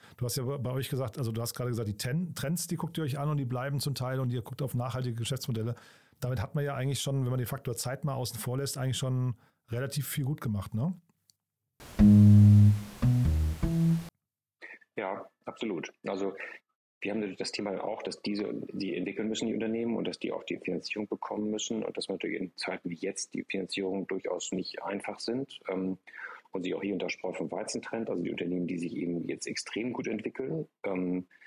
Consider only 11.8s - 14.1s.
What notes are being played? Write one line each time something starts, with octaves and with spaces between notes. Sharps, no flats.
G#2
B2
D#2
E3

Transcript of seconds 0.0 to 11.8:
du hast ja bei euch gesagt, also du hast gerade gesagt, die Ten Trends, die guckt ihr euch an und die bleiben zum Teil und ihr guckt auf nachhaltige Geschäftsmodelle. Damit hat man ja eigentlich schon, wenn man den Faktor Zeit mal außen vor lässt, eigentlich schon relativ viel gut gemacht, ne?